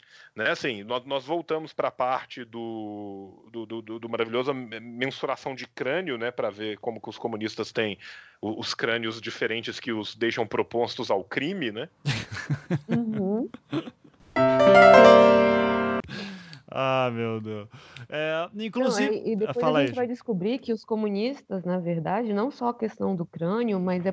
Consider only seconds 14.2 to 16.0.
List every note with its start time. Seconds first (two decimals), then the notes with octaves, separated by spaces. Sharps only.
14.36 C3 E5
14.60 D5
14.66 G3
14.75 F5
14.82 E5
14.94 A#3 C5
15.04 D5